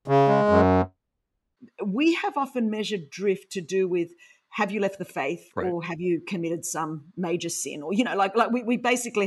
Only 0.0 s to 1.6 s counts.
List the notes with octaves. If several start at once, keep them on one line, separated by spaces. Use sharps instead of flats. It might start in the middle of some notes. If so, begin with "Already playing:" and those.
C#3
G#3
F#2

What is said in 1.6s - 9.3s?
We have often measured drift to do with have you left the faith right. or have you committed some major sin or you know like like we, we basically